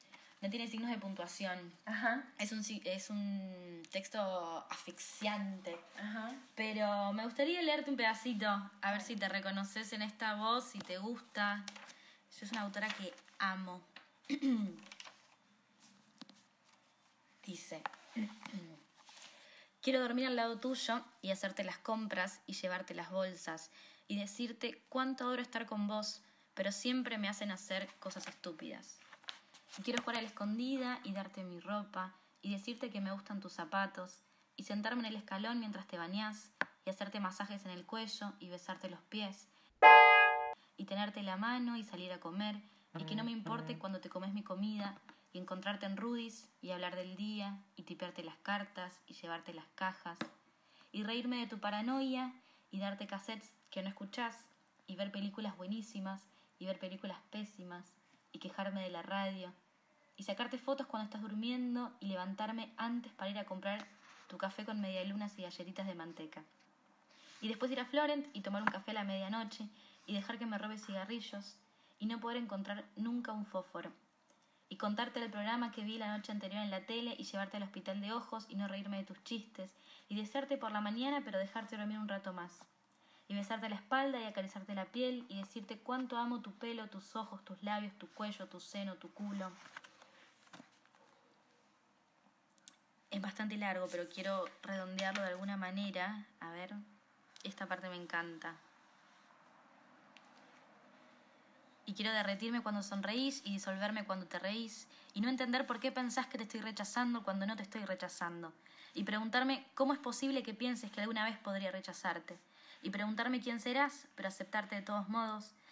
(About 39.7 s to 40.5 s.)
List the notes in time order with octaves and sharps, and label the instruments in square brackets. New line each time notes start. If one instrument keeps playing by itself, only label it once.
[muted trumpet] G#4 [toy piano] A#4 D5 F#5 A5 C6